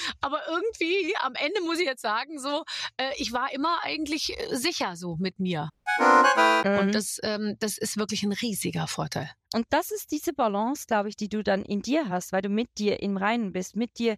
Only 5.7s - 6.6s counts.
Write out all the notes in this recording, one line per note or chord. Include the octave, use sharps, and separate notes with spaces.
F#5 G#5
B3 C4 D4 F4 A#4
C5 C#5 G#5 F#6
A3 E4 B4 G5 D#6 F6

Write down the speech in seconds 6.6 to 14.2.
Mhm. Und das, ähm, das ist wirklich ein riesiger Vorteil. Und das ist diese Balance, glaube ich, die du dann in dir hast, weil du mit dir im Reinen bist, mit dir.